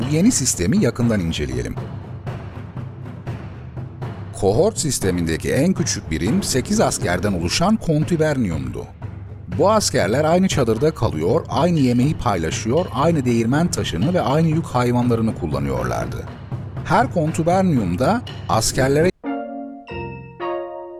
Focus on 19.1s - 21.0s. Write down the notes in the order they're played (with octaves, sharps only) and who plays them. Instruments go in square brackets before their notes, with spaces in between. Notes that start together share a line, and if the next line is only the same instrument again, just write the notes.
[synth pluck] A#3 C#4 D5 F5
C2 F2 A#4 A#5 E7
F4 C#5 D#5 A#5